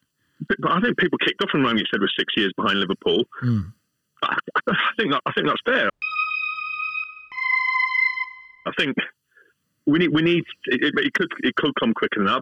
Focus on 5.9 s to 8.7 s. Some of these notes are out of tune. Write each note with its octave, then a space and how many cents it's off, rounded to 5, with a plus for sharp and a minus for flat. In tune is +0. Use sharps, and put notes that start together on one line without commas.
D#6 +15
C6 -30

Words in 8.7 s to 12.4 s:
I think we need we need it, it, it could it could come quicker than that.